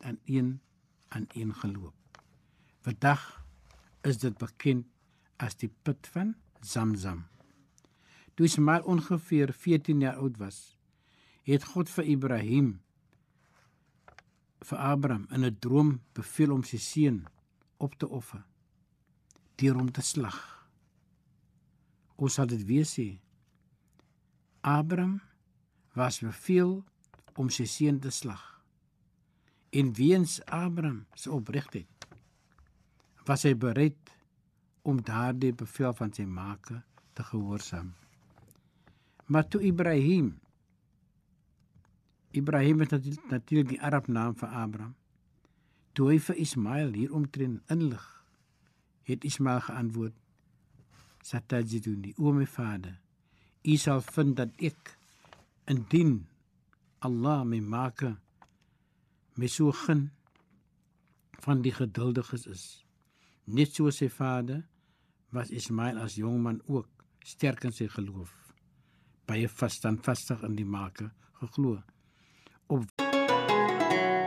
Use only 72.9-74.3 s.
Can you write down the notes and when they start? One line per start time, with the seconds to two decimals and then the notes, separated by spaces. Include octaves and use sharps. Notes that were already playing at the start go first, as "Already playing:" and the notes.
72.99 C#4 C#5
73.13 C#4 C#5
73.28 B2 A#3 B3 B4
73.48 G#3 G#4
73.68 F#4
73.80 E4
73.90 F#3 F#4